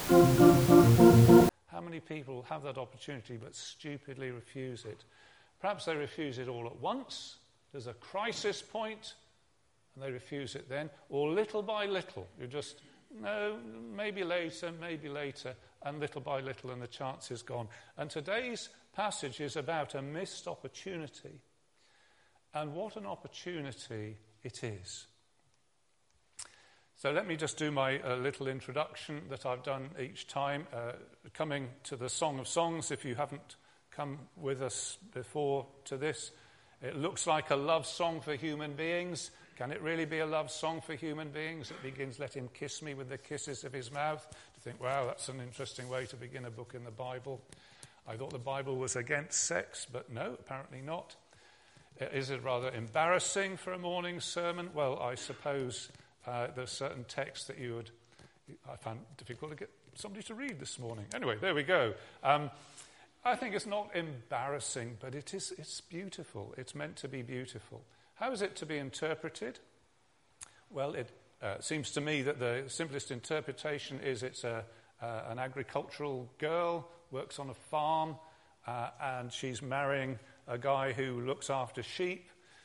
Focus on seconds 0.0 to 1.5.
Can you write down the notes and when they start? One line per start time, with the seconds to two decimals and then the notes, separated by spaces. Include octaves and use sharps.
0.09 F3 C4 F4
0.23 C3
0.38 F3 D4 F4
0.53 C3
0.68 F3 D4 F4
0.83 A#2
0.98 F3 A#3 F4
1.13 A#2
1.28 F3 A#3 F4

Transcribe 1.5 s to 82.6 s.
How many people have that opportunity but stupidly refuse it? Perhaps they refuse it all at once. There's a crisis point, and they refuse it then. Or little by little, you just, no, maybe later, maybe later, and little by little, and the chance is gone. And today's passage is about a missed opportunity and what an opportunity it is. So let me just do my uh, little introduction that I've done each time. Uh, coming to the Song of Songs, if you haven't come with us before to this, it looks like a love song for human beings. Can it really be a love song for human beings? It begins, Let him kiss me with the kisses of his mouth. To think, wow, that's an interesting way to begin a book in the Bible. I thought the Bible was against sex, but no, apparently not. Is it rather embarrassing for a morning sermon? Well, I suppose uh, there's certain texts that you would, I found difficult to get somebody to read this morning. Anyway, there we go. Um, I think it's not embarrassing, but it is, it's beautiful. It's meant to be beautiful. How is it to be interpreted? Well, it uh, seems to me that the simplest interpretation is it's a, uh, an agricultural girl, works on a farm, uh, and she's marrying a guy who looks after sheep,